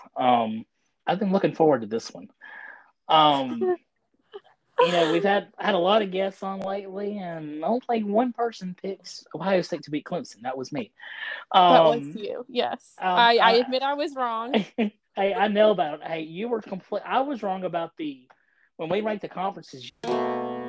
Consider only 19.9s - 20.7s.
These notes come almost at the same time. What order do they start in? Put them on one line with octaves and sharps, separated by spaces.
A#3 B2 A3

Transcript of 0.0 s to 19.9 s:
Um, I've been looking forward to this one. Um, you know, we've had had a lot of guests on lately, and only one person picks Ohio State to beat Clemson. That was me. That Um, was you. Yes. um, I, I I- admit I was wrong. hey, I nailed that. Hey, you were complete. I was wrong about the when we ranked the conferences.